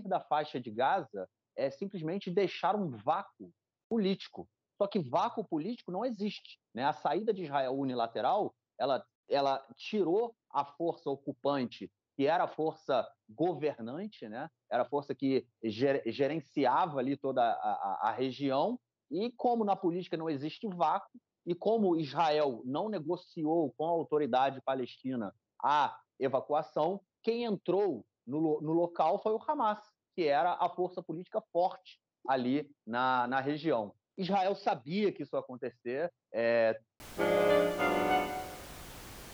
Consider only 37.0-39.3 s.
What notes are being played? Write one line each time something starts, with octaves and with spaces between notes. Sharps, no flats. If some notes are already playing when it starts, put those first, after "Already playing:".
G#2 F3 G#3 D4
D5
G#2 F#3 B3 D4 F4 F5
F#5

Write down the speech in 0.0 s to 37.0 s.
da faixa de Gaza é simplesmente deixar um vácuo político. Só que vácuo político não existe. Né? A saída de Israel unilateral, ela, ela tirou a força ocupante que era a força governante, né? era a força que gerenciava ali toda a, a, a região, e como na política não existe vácuo, e como Israel não negociou com a autoridade palestina a evacuação, quem entrou no, no local foi o Hamas, que era a força política forte ali na, na região. Israel sabia que isso ia acontecer, é,